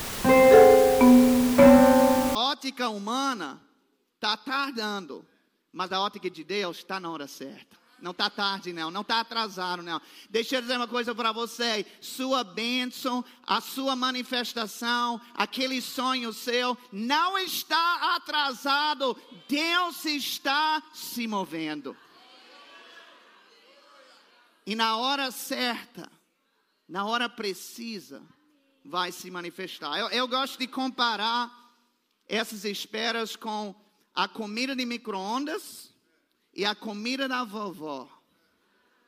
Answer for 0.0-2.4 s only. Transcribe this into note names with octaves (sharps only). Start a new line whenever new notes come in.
C4 C5
G#4 A4 F#5
B3
B3 C4 D4 C#5